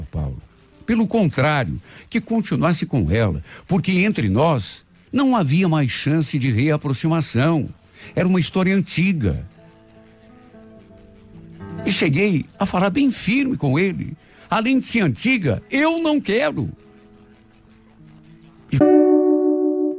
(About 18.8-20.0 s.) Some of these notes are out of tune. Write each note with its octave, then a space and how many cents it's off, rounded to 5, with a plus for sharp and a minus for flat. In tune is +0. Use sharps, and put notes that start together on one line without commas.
D4 +45 F#4 +0 D5 +0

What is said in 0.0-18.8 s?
Paula. Pelo contrário, que continuasse com ela, porque entre nós não havia mais chance de reaproximação. Era uma história antiga. E cheguei a falar bem firme com ele. Além de ser antiga, eu não quero. E